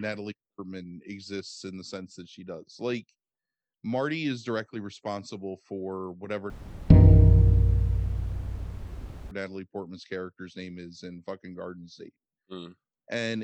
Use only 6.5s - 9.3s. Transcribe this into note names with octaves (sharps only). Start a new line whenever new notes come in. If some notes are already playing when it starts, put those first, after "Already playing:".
A#1 F#2 D#3 E3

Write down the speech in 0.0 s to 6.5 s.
Natalie Portman exists in the sense that she does. Like Marty is directly responsible for whatever